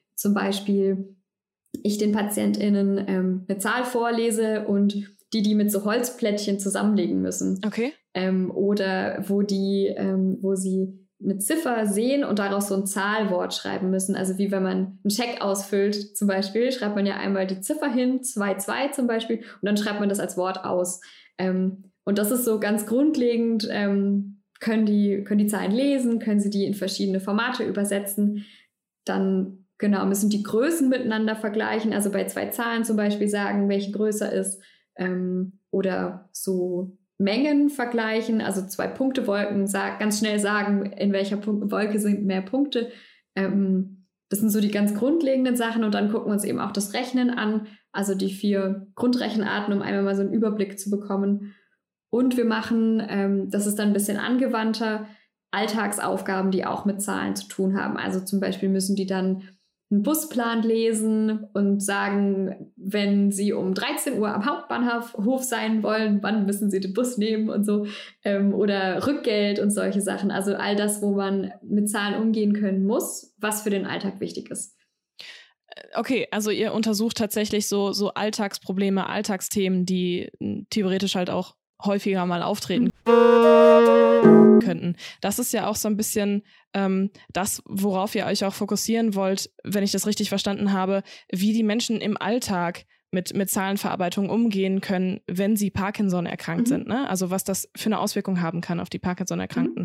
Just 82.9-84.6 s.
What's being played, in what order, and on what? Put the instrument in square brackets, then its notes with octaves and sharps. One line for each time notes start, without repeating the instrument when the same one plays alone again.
[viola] A#3 [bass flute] B4
[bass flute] D#5
C#5
[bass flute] E3 [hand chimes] A3 F#4 G#4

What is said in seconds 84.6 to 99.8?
könnten. Das ist ja auch so ein bisschen ähm, das, worauf ihr euch auch fokussieren wollt, wenn ich das richtig verstanden habe, wie die Menschen im Alltag mit, mit Zahlenverarbeitung umgehen können, wenn sie Parkinson erkrankt mhm. sind. Ne? Also was das für eine Auswirkung haben kann auf die Parkinson-Erkrankten.